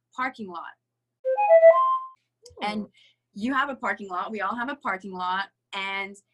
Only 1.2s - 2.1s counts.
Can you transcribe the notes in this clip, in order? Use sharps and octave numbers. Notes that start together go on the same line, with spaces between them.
C5
G#5
E5
E5
C6